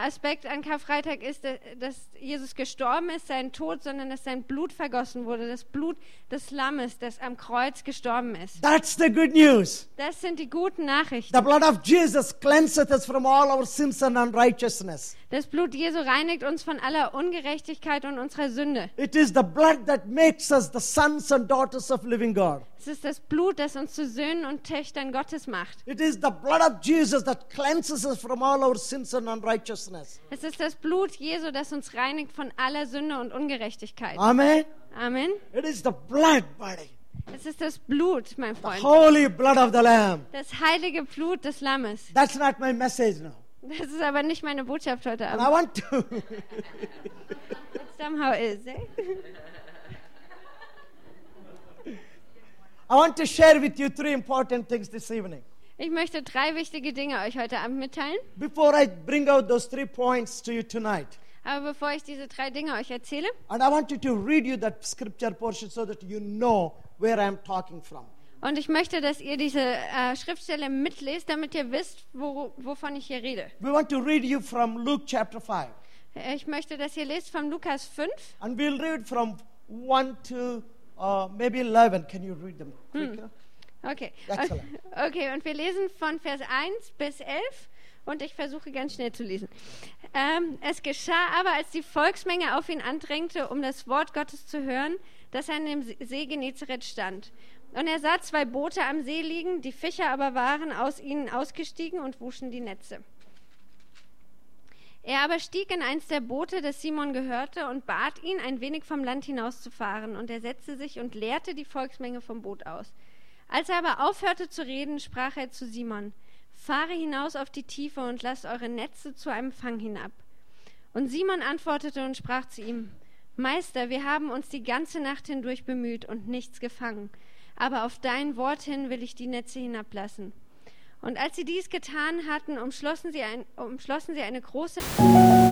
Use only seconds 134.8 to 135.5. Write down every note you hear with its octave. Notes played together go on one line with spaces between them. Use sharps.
A#2 F#3 G#5
F#5
F#5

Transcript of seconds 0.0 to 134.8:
Aspekt an Karfreitag ist, äh, dass Jesus gestorben ist, sein Tod, sondern dass sein Blut vergossen wurde, das Blut des Lammes, das am Kreuz gestorben ist. That's the good news. Das sind die guten Nachrichten. The blood of Jesus cleanseth us from all our sins and unrighteousness. Das Blut Jesu reinigt uns von aller Ungerechtigkeit und unserer Sünde. It is the blood that makes us the sons and daughters of living God. Es ist das Blut, das uns zu Söhnen und Töchtern Gottes macht. It is the blood of Jesus that cleanses us from all our sins and unrighteousness. Es ist das Blut Jesu, das uns reinigt von aller Sünde und Ungerechtigkeit. Amen. Amen. It is the blood, buddy. Es ist das Blut, mein The Freund. holy blood of the Lamb. Das heilige Blut des Lammes. That's not my message now. Das ist aber nicht meine Botschaft heute And I Abend. want to It somehow is, eh? I want to share with you three important things this evening. Ich möchte drei wichtige Dinge euch heute Abend mitteilen. Before I bring out those three points to you tonight, Aber bevor ich diese drei Dinge euch erzähle, and I want you to read you that scripture portion so that you know where I'm talking from. und ich möchte, dass ihr diese äh, Schriftstelle mitlest, damit ihr wisst, wo, wovon ich hier rede. We want to read you from Luke chapter 5. Ich möchte, dass ihr lest von Lukas 5 And we'll read from 1 to uh, maybe 11. Can you read them quicker? Okay. Excellent. Okay, und wir lesen von Vers 1 bis 11 und ich versuche ganz schnell zu lesen. Ähm, es geschah aber, als die Volksmenge auf ihn andrängte, um das Wort Gottes zu hören, dass er an dem See Genezareth stand. Und er sah zwei Boote am See liegen, die Fischer aber waren aus ihnen ausgestiegen und wuschen die Netze. Er aber stieg in eins der Boote, das Simon gehörte, und bat ihn, ein wenig vom Land hinauszufahren. Und er setzte sich und leerte die Volksmenge vom Boot aus. Als er aber aufhörte zu reden, sprach er zu Simon, Fahre hinaus auf die Tiefe und lasst eure Netze zu einem Fang hinab. Und Simon antwortete und sprach zu ihm, Meister, wir haben uns die ganze Nacht hindurch bemüht und nichts gefangen, aber auf dein Wort hin will ich die Netze hinablassen. Und als sie dies getan hatten, umschlossen sie, ein, umschlossen sie eine große